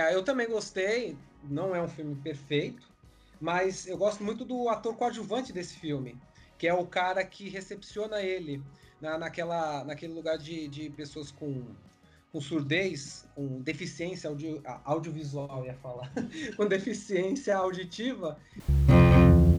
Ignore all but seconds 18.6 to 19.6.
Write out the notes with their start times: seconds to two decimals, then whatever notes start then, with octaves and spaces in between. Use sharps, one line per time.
18.68 C#2
18.88 F2 C3
19.09 C#2
19.29 E2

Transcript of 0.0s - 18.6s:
Ah, eu também gostei. Não é um filme perfeito, mas eu gosto muito do ator coadjuvante desse filme, que é o cara que recepciona ele na, naquela, naquele lugar de, de pessoas com, com surdez, com deficiência audio, audiovisual, ia falar, com deficiência auditiva.